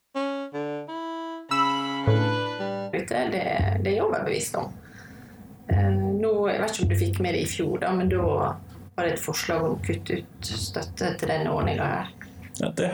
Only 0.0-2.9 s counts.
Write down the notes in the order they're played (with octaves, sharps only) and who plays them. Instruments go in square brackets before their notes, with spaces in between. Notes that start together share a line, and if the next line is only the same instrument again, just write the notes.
[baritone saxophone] C#4
D3
E4
[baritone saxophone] C#3 [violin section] B5 [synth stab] E6
[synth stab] A2 [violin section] D4 B4
[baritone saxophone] G3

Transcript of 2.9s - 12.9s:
ute, det, det er jeg overbevist om. Eh, Nå, jeg vet ikke om du fikk med det i fjor, da, men da var det et forslag om å kutte ut støtte til denne ordninga her. Ja, det